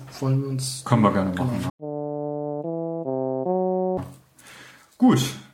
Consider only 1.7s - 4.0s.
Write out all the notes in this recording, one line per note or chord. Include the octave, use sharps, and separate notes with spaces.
D3
E3
C3
F#3